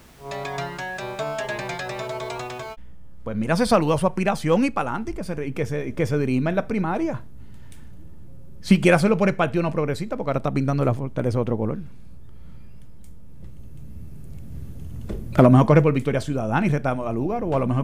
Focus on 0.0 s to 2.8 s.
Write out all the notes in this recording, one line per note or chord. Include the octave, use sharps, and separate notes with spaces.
C#3
G3
F#3
F3
F#3
B2 G3
D3 A3
C3 G#3
A#2 G#3
B2 G3
F3
B2 F#3
G3
A3
A3
A3
A#3
B3
B3
A3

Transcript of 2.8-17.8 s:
pues mira, se saluda su aspiración y para adelante y que se, y que se, que se dirima en las primarias. Si quiere hacerlo por el Partido No Progresista, porque ahora está pintando la fortaleza de otro color. A lo mejor corre por Victoria Ciudadana y reta a lugar, o a lo mejor